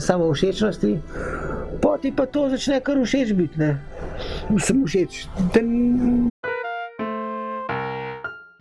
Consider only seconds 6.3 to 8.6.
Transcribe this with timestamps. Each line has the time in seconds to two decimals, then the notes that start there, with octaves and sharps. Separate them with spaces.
6.44 A#4 B4 F#6
6.64 F5
6.99 A3 C5
7.69 C2 A#4
8.24 F6